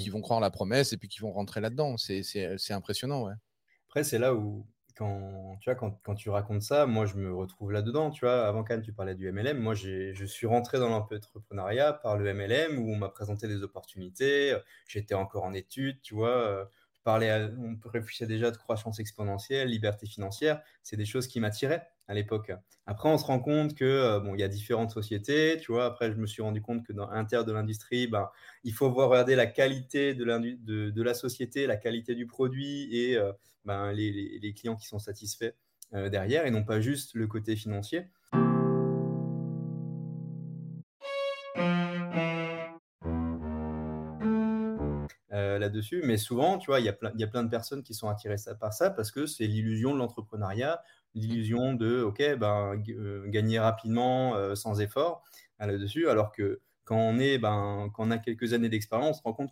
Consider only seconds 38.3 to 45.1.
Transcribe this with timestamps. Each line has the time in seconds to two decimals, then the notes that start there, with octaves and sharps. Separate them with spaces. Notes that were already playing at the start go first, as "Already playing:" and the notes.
38.32 C3 E3 A#3 G4
41.03 C#5
41.56 F3
42.13 E3
43.02 E2
43.40 D#2
44.21 A3
44.75 D2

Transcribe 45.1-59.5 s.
là-dessus. Mais souvent, tu vois, il y, a plein, il y a plein de personnes qui sont attirées par ça parce que c'est l'illusion de l'entrepreneuriat, l'illusion de, OK, ben, gagner rapidement sans effort là-dessus, alors que quand on, est, ben, a quelques années d'expérience, on se rend compte